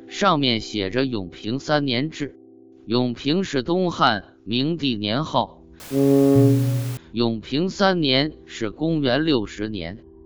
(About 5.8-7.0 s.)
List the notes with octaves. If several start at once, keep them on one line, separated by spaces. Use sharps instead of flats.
C#3
B2